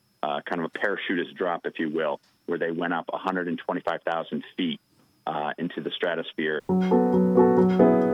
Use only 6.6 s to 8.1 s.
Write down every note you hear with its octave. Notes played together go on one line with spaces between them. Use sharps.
F#3
B3 F#4 A4
F#3
B3 F#4 A4
F#3
B3 E4 G#4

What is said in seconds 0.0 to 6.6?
uh, kind of a parachutist drop, if you will, where they went up 125,000 feet uh, into the stratosphere.